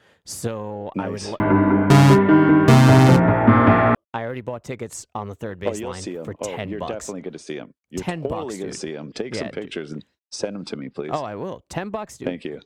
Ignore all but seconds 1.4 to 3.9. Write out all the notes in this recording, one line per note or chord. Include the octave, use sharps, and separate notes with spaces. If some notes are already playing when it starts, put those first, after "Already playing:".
Already playing: G#1 G2
G2
G2
G2 C#3
G3
D#3
D#3
C3 A#3
A#1
F3
A#1
A#2
A#1